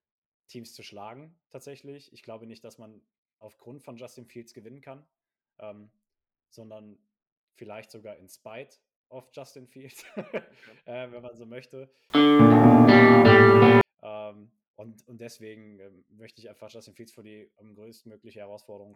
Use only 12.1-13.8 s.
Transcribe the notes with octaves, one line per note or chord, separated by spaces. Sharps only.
D3
A#2
D#2
B2
B2 G3
A2 G3
A#2 B3